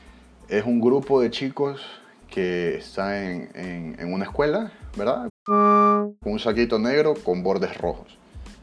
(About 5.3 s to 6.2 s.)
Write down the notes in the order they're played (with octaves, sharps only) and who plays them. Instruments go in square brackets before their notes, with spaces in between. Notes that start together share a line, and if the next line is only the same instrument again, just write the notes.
[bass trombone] G#3 [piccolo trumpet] D6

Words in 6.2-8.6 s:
Con un saquito negro con bordes rojos.